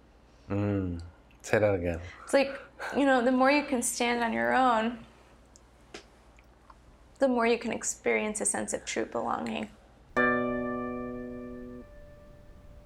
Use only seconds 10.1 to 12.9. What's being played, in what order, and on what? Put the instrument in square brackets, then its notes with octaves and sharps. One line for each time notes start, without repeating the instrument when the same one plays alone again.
[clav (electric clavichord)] B2 [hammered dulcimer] D5